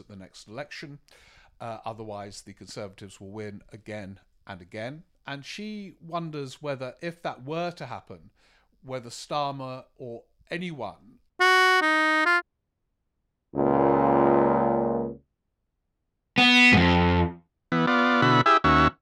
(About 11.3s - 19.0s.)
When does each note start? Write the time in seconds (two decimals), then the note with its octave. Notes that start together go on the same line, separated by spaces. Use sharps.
11.40 F#4
11.81 D#4
12.26 F4
13.56 C#2 A#2
16.38 B3
16.73 F2 G#2
17.72 E3 B3
17.87 B3 F4 D5
18.22 B2 D3 E4 F#4 B5
18.46 E4 G4 G#4 E5
18.64 D#2 C#4 F#4 E5